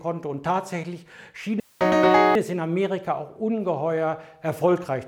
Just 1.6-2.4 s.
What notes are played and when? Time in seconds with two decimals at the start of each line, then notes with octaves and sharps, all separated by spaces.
1.81 F#3 D#4
1.92 D#4
2.03 F#3 F#4
2.14 G#4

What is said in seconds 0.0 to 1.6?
konnte und tatsächlich schien